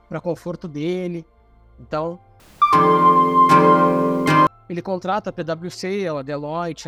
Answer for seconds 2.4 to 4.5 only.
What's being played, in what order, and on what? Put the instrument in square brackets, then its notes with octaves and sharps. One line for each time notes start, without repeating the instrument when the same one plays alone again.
[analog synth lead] D6
[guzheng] F2 D#3 G3 C4 [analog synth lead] C6
[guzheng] F2 D#3 G3 C4
[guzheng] D#3 G3 C4 [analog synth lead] C6